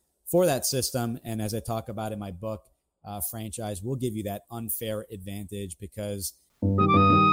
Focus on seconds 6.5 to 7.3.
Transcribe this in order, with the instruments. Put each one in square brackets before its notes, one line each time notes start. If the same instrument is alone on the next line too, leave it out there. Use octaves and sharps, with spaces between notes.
[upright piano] G2
[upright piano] D#3 G3 [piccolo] D#6
[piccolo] D6
[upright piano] G2 [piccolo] D#6
[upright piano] D#3 G3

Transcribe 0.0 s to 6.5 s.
for that system. And as I talk about in my book, uh, franchise will give you that unfair advantage because